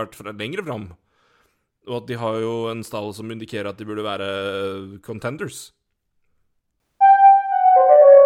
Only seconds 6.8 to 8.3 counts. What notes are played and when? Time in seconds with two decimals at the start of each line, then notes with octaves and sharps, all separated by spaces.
7.00 G5
7.51 F#5
7.63 F#5
7.76 C5
7.89 D5
8.01 C#5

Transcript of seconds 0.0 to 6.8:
vært lenger fram. Og at de har jo en stall som indikerer at de burde være contenders.